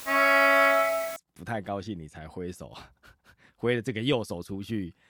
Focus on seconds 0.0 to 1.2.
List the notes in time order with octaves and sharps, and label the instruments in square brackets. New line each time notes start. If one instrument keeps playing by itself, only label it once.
[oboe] C#4 [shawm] E5